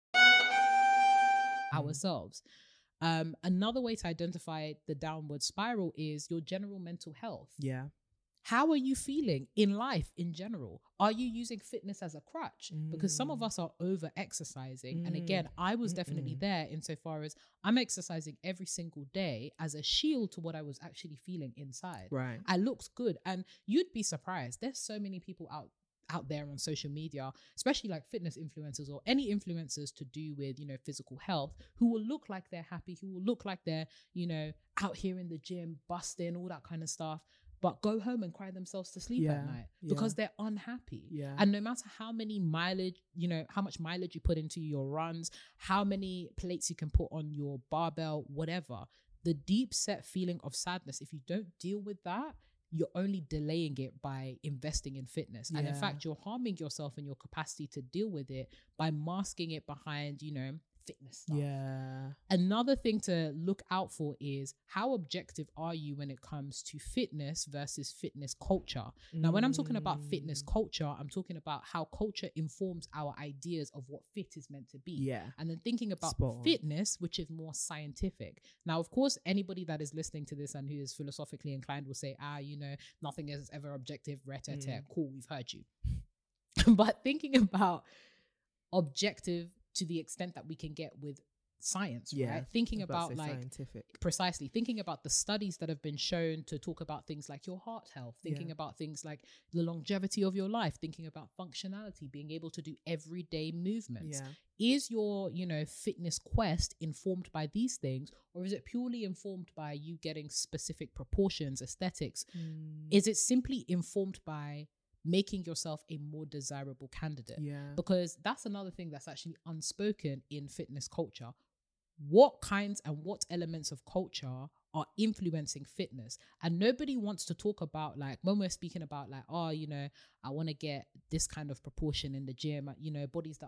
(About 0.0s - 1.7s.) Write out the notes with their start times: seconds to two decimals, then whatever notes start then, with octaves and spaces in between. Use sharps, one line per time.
0.14 F#5
0.52 G5